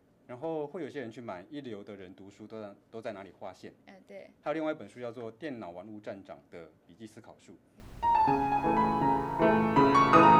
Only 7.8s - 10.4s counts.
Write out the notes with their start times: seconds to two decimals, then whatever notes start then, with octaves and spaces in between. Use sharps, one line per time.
8.03 A#5
8.15 A5
8.27 C#3 G#5
8.52 G#5
8.64 E3 A3
8.77 B5
9.01 C#3 A#5
9.39 E3 A3
9.76 C#3 B5
9.95 C#6
10.13 E3 A3 D#6
10.23 A#5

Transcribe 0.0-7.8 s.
然后会有些人去买一流的人读书都在都在哪里划线？嗯，对。还有另外一本书叫做《电脑玩物站长的笔记思考术》，